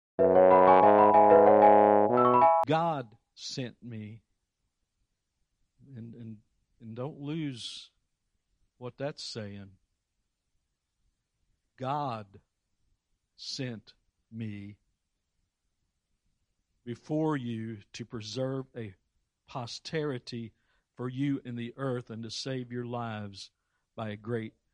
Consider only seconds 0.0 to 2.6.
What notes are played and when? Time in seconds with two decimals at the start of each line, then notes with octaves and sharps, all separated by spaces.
0.19 F#2 B4 E5
0.35 C#5 F#5
0.51 F#5 B5
0.67 G#5 C#6
0.82 G#2 E5 G#5
0.98 F#5 B5
1.14 G#2 E5 G#5
1.30 B4 E5
1.46 C#5 F#5
1.62 E5 G#5
2.09 B2
2.17 E6
2.25 C#6
2.34 B5
2.41 E5 G#5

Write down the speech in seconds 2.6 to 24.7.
God sent me. And, and, and don't lose what that's saying. God sent me before you to preserve a posterity for you in the earth and to save your lives by a great